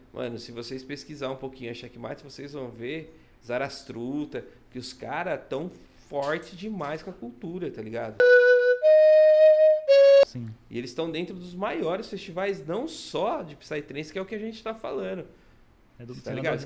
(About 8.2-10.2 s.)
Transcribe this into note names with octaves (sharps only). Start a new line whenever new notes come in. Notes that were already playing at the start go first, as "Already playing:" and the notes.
Already playing: B4
D#5
C#5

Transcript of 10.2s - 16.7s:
Sim. E eles estão dentro dos maiores festivais, não só de Psytrance, que é o que a gente tá falando. É do, Tá ligado?